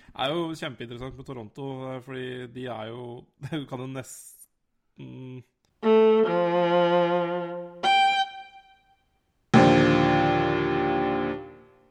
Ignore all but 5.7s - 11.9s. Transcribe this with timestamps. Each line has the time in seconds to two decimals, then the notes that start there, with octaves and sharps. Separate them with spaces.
5.83 A3
6.27 F3
7.84 G5
9.54 D#2 A#2 D3 F3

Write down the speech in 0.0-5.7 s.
Det er jo kjempeinteressant med Toronto, eh, fordi de er jo Du kan jo nesten